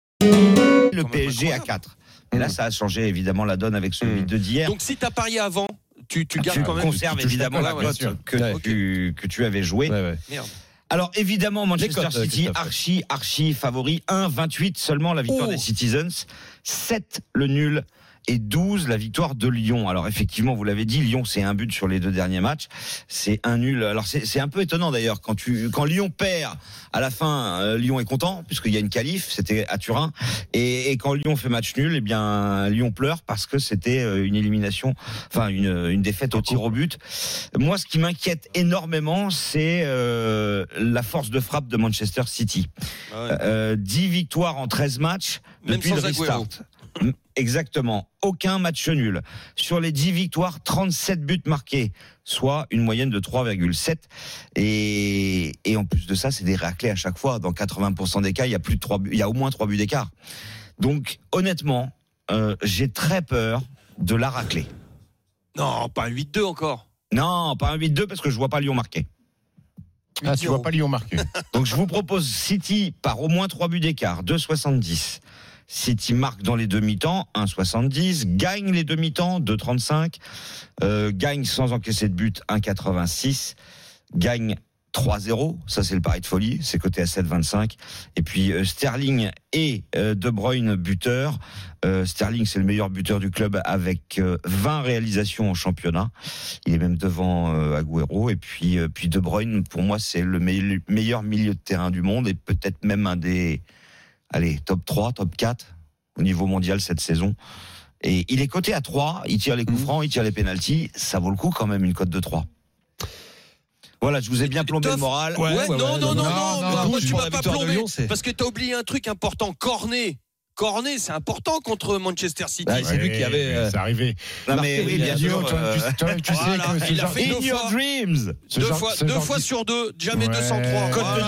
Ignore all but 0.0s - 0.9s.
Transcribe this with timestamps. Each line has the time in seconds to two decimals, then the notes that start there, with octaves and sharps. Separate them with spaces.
0.21 G#3
0.32 G3 A3
0.56 B3 C#4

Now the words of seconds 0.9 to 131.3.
le PSG à incroyable. 4. Et là, Mm. ça a changé évidemment la donne avec celui Mm. de d'hier. Donc si t'as parié avant, tu tu gardes tu quand même. conserves tu évidemment la cote, que, Ouais. tu, que tu avais joué. Ouais, ouais. Merde. Alors évidemment Manchester cotes, City archi archi favori 1,28 seulement la victoire Oh. des Citizens 7 le nul et 12 la victoire de Lyon. Alors effectivement, vous l'avez dit, Lyon c'est un but sur les deux derniers matchs, c'est un nul. Alors c'est c'est un peu étonnant d'ailleurs quand tu quand Lyon perd à la fin, euh, Lyon est content puisqu'il y a une qualif, c'était à Turin, et, et quand Lyon fait match nul, eh bien Lyon pleure parce que c'était euh, une élimination, enfin une une défaite au tir au but. Moi, ce qui m'inquiète énormément, c'est euh, la force de frappe de Manchester City. Euh, 10 victoires en 13 matchs Même depuis le restart. Exactement. Aucun match nul. Sur les 10 victoires, 37 buts marqués, soit une moyenne de 3,7. Et, et en plus de ça, c'est des raclés à chaque fois. Dans 80% des cas, il y a plus de 3 buts, il y a au moins 3 buts d'écart. Donc, honnêtement, euh, j'ai très peur de la raclée. Non, pas un 8-2 encore. Non, pas un 8-2 parce que je vois pas Lyon marquer. Ah, tu vois pas Lyon marquer. Donc je vous propose City par au moins 3 buts d'écart, 2,70. City marque dans les demi-temps, 1,70. Gagne les demi-temps, 2,35. Euh, gagne sans encaisser de but, 1,86. Gagne 3-0, ça c'est le pari de folie, c'est coté à 7,25. Et puis euh, Sterling et euh, De Bruyne buteur. Euh, Sterling c'est le meilleur buteur du club avec euh, 20 réalisations en championnat. Il est même devant euh, Agüero. Et puis euh, puis De Bruyne pour moi c'est le me- meilleur milieu de terrain du monde et peut-être même un des allez top 3, top 4 au niveau mondial cette saison. Et il est coté à 3, il tire les coups francs, il tire les pénalties, ça vaut le coup quand même une cote de 3. Voilà, je vous ai bien plombé le moral. Ouais, ouais, non, ouais, non, non, non, non, non, moi, non, moi, tu m'as pas plombé. Parce que t'as oublié un truc important, Cornet. Cornet, c'est important contre Manchester City. Bah, c'est lui qui avait, euh, C'est arrivé. Non, mais oui, il bien a sûr. Euh, il a fait In deux your fois. dreams. deux genre- fois, deux fois sur deux, jamais Ouais. 203. Code Voilà,